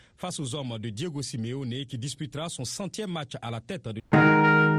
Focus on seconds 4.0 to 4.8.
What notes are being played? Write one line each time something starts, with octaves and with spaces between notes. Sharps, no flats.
D#3 G#3 D#4 F#4 A#4
A#4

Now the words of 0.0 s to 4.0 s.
face aux hommes de Diego Simeone qui disputera son centième match à la tête de